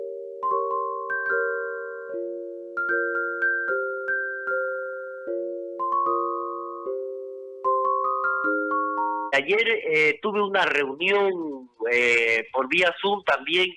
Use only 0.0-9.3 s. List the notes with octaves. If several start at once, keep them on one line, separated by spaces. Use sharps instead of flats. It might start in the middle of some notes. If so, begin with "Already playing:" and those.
Already playing: G4 A#4 C#5
C6
G4 A#4 C#5 C#6
C6
G6
G6
G4 A#4 C#5 F6
F4 A#4 C#5
F6
F4 A#4 C#5 G6
F6
G6
G4 C5 F6
G6
G4 C5 F6
F4 A#4 C#5
C6
C#6
F4 A#4 C#5 D#6
G4 C5
G4 C5 C6
C#6
D#6
F6
D#4 G#4 C5 F6
C#6
A#5